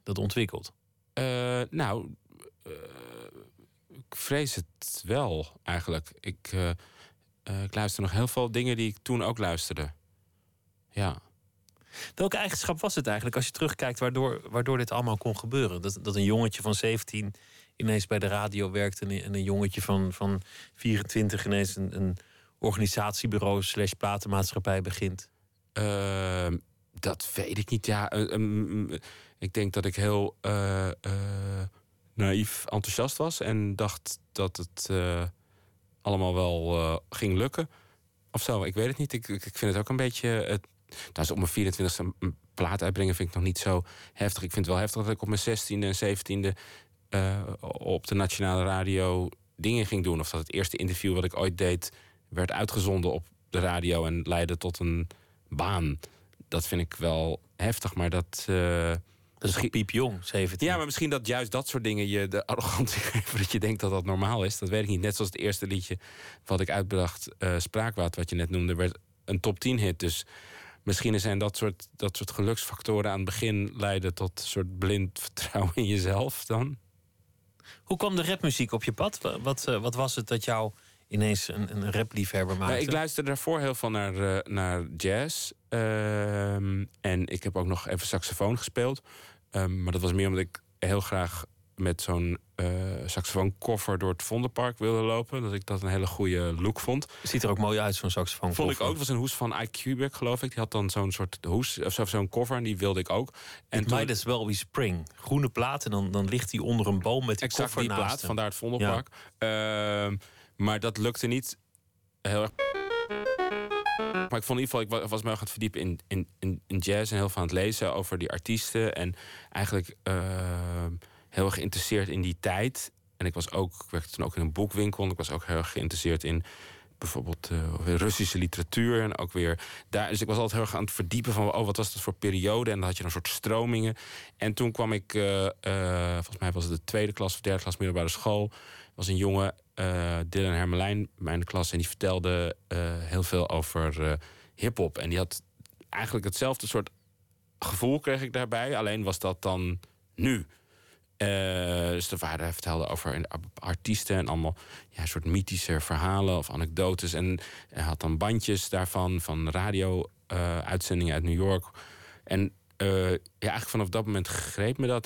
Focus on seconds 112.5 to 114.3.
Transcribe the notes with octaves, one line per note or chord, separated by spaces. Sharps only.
C#5
G4
A#4
G#3
C5
F#4
G#3
G#4
G#5
A3
F#3